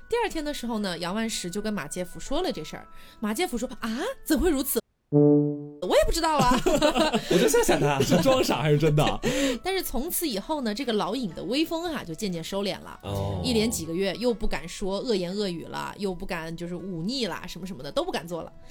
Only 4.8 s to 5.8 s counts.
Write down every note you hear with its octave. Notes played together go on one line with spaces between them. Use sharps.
D3